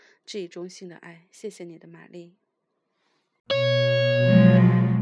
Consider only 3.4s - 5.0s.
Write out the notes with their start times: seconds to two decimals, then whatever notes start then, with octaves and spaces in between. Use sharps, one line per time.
3.51 B2 C#5
4.25 F3 F#3 G#3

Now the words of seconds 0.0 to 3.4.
致以衷心的爱，谢谢你的玛丽。